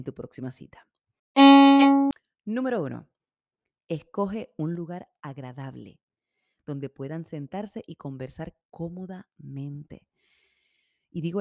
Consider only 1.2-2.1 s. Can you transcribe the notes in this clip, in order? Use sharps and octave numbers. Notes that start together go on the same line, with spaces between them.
C#4